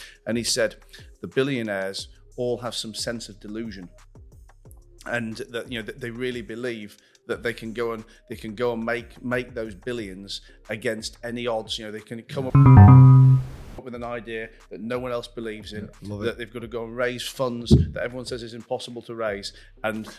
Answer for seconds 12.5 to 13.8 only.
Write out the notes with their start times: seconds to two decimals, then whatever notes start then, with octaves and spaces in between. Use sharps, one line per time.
12.55 C#3
12.66 C3
12.77 G2
12.88 C3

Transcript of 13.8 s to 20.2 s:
up with an idea that no one else believes in. Yeah, that it. they've got to go and raise funds that everyone says is impossible to raise, and